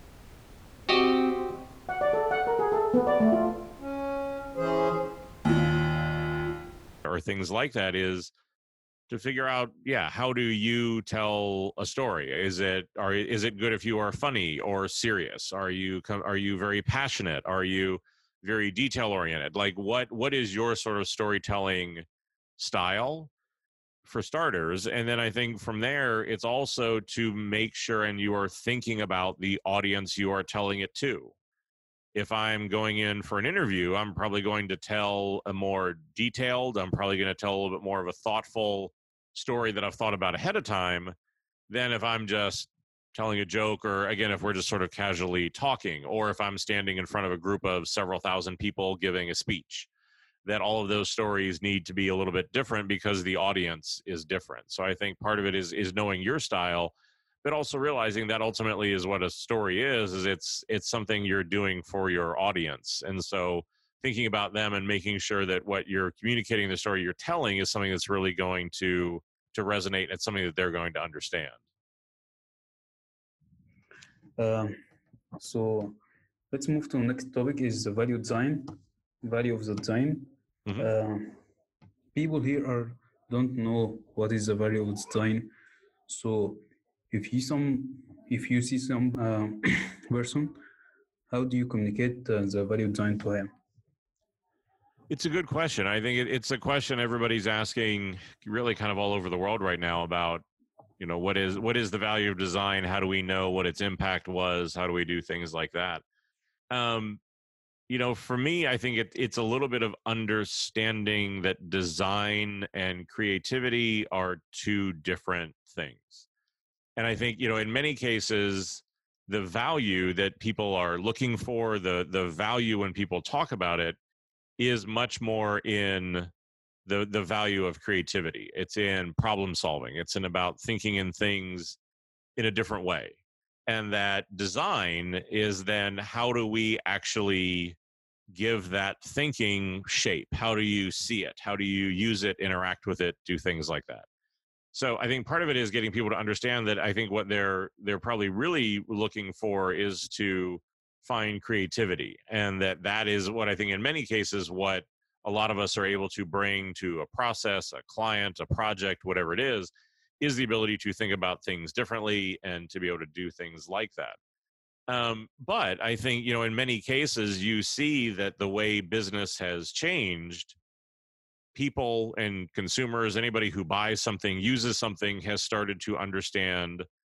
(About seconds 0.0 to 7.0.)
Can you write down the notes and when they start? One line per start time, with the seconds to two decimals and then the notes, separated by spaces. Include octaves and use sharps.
0.89 C4 F#4 G4 D#5
1.89 F#5
2.01 D5
2.13 A4
2.31 F#5
2.47 A#4
2.59 G#4
2.72 A4
2.94 B3
3.07 D5
3.20 A3
3.32 F4
3.79 C#4
4.56 E3 C#4 G#4 C5
5.45 D#2 A#2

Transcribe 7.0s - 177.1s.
or things like that is to figure out, yeah, how do you tell a story? Is it are is it good if you are funny or serious? Are you are you very passionate? Are you very detail oriented? Like what what is your sort of storytelling style? for starters and then i think from there it's also to make sure and you are thinking about the audience you are telling it to if I'm going in for an interview, I'm probably going to tell a more detailed, I'm probably going to tell a little bit more of a thoughtful story that I've thought about ahead of time than if I'm just telling a joke or again if we're just sort of casually talking or if I'm standing in front of a group of several thousand people giving a speech that all of those stories need to be a little bit different because the audience is different. So I think part of it is is knowing your style but also realizing that ultimately is what a story is is it's it's something you're doing for your audience. And so thinking about them and making sure that what you're communicating the story you're telling is something that's really going to to resonate and it's something that they're going to understand. Um, so let's move to the next topic is the value design value of the design mm-hmm. uh, people here are don't know what is the value of design so if you some if you see some uh, person how do you communicate uh, the value design to him? It's a good question. I think it, it's a question everybody's asking really kind of all over the world right now about you know what is what is the value of design? How do we know what its impact was? How do we do things like that? Um you know for me i think it, it's a little bit of understanding that design and creativity are two different things and I think, you know, in many cases, the value that people are looking for, the the value when people talk about it, is much more in the the value of creativity. It's in problem solving. It's in about thinking in things in a different way. And that design is then how do we actually give that thinking shape? How do you see it? How do you use it, interact with it, do things like that? So I think part of it is getting people to understand that I think what they're they're probably really looking for is to find creativity and that that is what I think in many cases what a lot of us are able to bring to a process, a client, a project, whatever it is, is the ability to think about things differently and to be able to do things like that. Um, but I think, you know, in many cases, you see that the way business has changed people and consumers, anybody who buys something, uses something, has started to understand